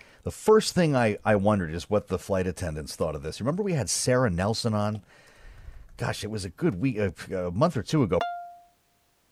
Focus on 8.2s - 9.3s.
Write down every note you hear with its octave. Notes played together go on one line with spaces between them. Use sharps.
F5